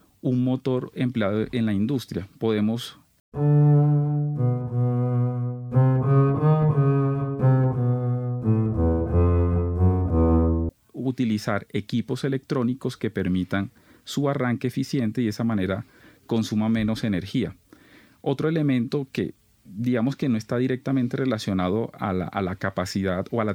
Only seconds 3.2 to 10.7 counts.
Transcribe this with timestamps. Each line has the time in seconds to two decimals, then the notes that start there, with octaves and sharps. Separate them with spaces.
3.35 D3
4.37 B2
4.70 B2
5.72 C3
6.05 C#3
6.39 D#3
6.72 C#3
7.40 C3
7.75 B2
8.42 A2
8.76 E2
9.09 F2
9.77 F#2
10.10 E2